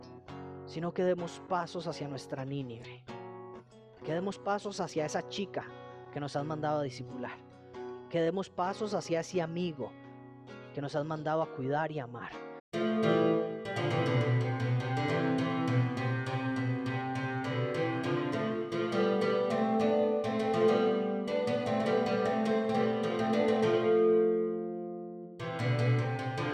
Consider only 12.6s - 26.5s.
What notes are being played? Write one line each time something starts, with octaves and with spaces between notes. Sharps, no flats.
F3 A3
E3 G3
G3
D3 F3
C3 E3
B2 D3
B2
C3
B2
C3
D3
C3 E3
C3 E3
B2
C3
C3
B2
C3
C3
B2 D3
C3 E3
D3 F3
F3 A3
F3 A3
G3 B3
G3 B3
A3 C4
B3 D4
A3 C4
A3 C4
F3 A3
G3 B3
B3 D4
B3 D4
A3 C4
A3
G3 B3
G3 B3
A3 C4
A3 C4
C4
G3 B3
F3 A3
A3 C4
B3 D4
A3 C4
F3 A3
C3 E3
B2 D3
B2 D3
C3
C3
D3 F3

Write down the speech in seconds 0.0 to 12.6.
sino que demos pasos hacia nuestra Nínive, que demos pasos hacia esa chica que nos has mandado a disipular, que demos pasos hacia ese amigo que nos has mandado a cuidar y amar,